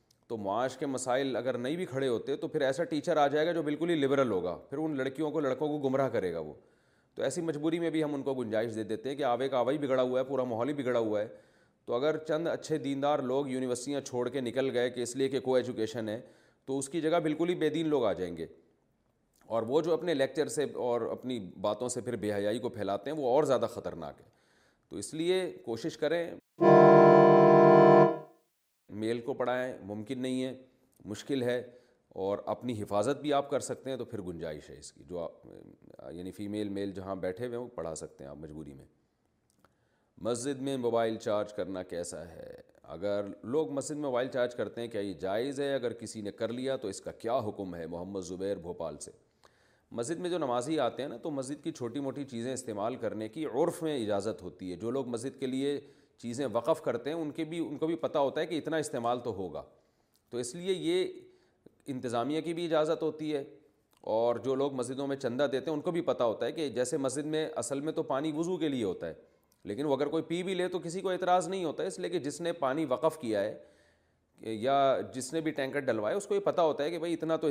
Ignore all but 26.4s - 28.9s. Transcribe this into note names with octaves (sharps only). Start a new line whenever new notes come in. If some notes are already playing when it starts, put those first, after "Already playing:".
D3 D#3 G3 E4 F4